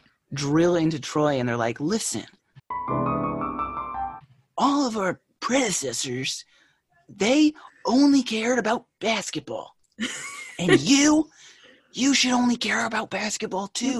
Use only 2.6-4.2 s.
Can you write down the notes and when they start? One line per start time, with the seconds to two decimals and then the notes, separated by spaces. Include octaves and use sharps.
2.70 B5 C#6
2.88 C3 E3 G#3 B3 D4 C6 D6
3.06 C#6 D#6
3.23 C#6 D#6
3.41 D6 E6
3.59 D6 E6
3.77 C6 D6
3.94 G5 A5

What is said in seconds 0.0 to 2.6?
drill into Troy and they're like, "Listen,